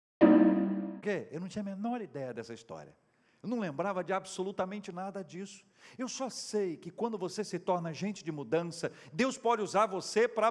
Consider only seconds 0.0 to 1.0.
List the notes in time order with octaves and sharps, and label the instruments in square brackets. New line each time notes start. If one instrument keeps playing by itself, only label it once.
[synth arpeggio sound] G3 A#3 C4 D#4 E4 D5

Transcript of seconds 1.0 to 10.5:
quê? Eu não tinha a menor ideia dessa história. Eu não lembrava de absolutamente nada disso. Eu só sei que quando você se torna agente de mudança, Deus pode usar você para